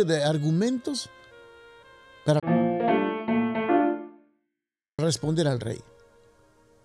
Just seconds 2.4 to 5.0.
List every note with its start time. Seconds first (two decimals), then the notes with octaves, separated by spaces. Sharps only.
2.43 E3
2.47 A#2 F3
2.80 A#3
2.88 G3 A3 D4 F4
3.28 A#2 A3
3.55 A3
3.68 D4 F4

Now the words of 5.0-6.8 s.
responder al rey.